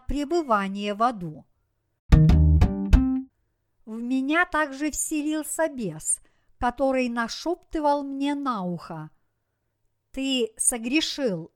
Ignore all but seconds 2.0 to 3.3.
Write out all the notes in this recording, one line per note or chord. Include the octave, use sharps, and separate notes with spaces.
D#3 D#4
D#2 D4
G3 D4
C4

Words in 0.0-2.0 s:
пребывание в аду.